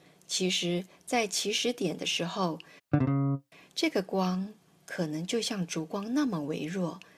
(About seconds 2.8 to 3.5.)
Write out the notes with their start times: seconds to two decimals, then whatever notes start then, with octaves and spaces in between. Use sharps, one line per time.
2.93 D3
3.00 C3
3.07 C#3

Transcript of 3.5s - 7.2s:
这个光可能就像烛光那么微弱，